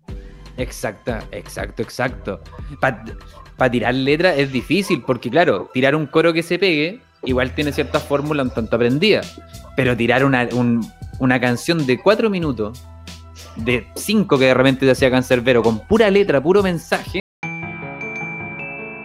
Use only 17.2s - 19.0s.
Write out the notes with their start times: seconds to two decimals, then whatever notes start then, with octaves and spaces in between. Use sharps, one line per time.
17.43 E3 D7
17.62 C#2
17.82 C#3
18.01 A3 D7
18.16 E3 D7
18.40 C#2
18.59 C#3 E7
18.79 A3